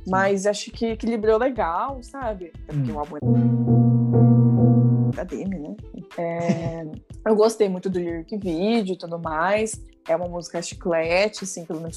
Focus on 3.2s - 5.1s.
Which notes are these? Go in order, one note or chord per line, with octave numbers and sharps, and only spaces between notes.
B2 A#3
B2 A#3
B2 A#3
B2 A#3